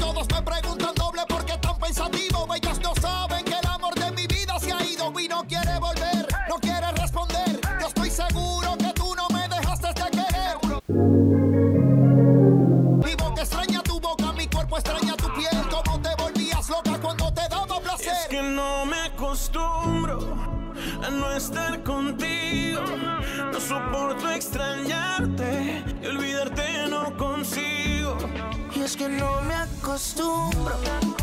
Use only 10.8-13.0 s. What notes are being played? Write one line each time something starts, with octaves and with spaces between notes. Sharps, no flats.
G2 D#3 A#3 C#4 F4 G#4
G#4 C5
A#4 C#5
C3 F3 G#3 C#4 C5 D#5
C5 D#5
C#5 F5
A#4 C#5
G4
C3 F3 C4 D#4 F4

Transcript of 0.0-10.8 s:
Todos me preguntan doble por qué tan pensativo. Ellas no saben que el amor de mi vida se ha ido y no quiere volver, no quiere responder. Yo estoy seguro que tú no me dejaste de querer.